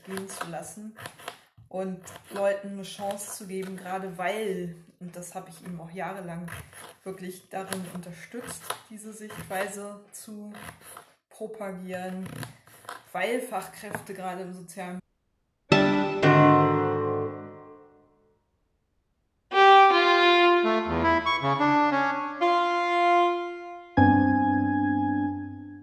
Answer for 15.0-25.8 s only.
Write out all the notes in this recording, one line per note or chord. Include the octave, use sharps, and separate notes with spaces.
G3 D4 E5 A5
G#2 D3 D#3 C4 F#4
G4
F4
A3
E2
E4
C#6
C#3
D4
C#4
F4
G2 B3 C4 D4 G#5 G#6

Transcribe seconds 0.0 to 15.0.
gehen zu lassen und Leuten eine Chance zu geben, gerade weil, und das habe ich ihm auch jahrelang wirklich darin unterstützt, diese Sichtweise zu propagieren, weil Fachkräfte gerade im sozialen